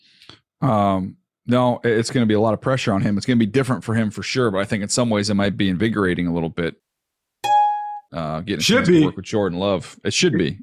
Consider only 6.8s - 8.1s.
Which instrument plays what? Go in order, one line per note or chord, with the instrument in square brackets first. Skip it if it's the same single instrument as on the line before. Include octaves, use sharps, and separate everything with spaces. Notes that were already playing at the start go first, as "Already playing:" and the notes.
[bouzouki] G#5